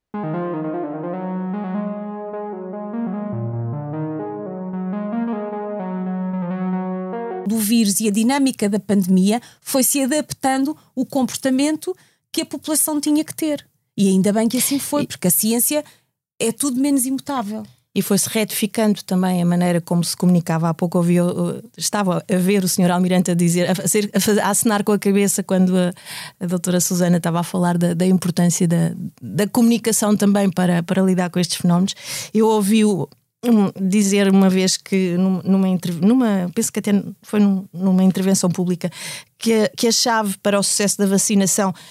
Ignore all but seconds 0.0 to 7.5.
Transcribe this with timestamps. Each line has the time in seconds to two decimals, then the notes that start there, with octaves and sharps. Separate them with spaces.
0.14 G#3
0.23 D#3
0.34 F3
0.54 D#3
0.64 D#3
0.74 F3
0.83 D3
0.94 D#3
1.03 F3
1.13 F#3
1.53 G#3
1.64 F#3
1.75 G#3
2.33 G#3
2.53 F#3
2.73 G#3
2.93 A#3
3.07 F#3
3.13 G#3
3.33 A#2
3.53 A#2
3.73 D3
3.93 D#3
4.19 G#3
4.46 F#3
4.73 F#3
4.93 G#3
5.12 A#3
5.27 A#3
5.33 G#3
5.52 G#3
5.79 F#3
6.06 F#3
6.33 F#3
6.42 F3
6.51 F#3
6.73 F#3
7.13 A#3
7.31 F#3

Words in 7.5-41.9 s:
do vírus e a dinâmica da pandemia, foi-se adaptando o comportamento que a população tinha que ter. E ainda bem que assim foi, porque a ciência é tudo menos imutável. E foi-se retificando também a maneira como se comunicava. Há pouco ouvi, estava a ver o senhor Almirante a dizer, a, ser, a, acenar com a cabeça quando a, a doutora Susana estava a falar da, da importância da, da comunicação também para, para lidar com estes fenómenos. Eu ouvi o, dizer uma vez que numa, numa penso que até foi numa intervenção pública que a, que a chave para o sucesso da vacinação